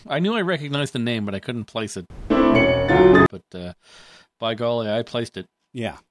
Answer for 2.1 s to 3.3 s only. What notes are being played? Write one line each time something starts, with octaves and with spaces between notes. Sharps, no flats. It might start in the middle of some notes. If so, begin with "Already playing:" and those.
A3 C4 D4 E4
E1 C#4 C#5 C#7 F#7
D2 F#3 F4 A6
F#2 C#3 D#4 G#4 D#6 A6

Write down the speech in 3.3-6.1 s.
But uh, by golly, I placed it. Yeah.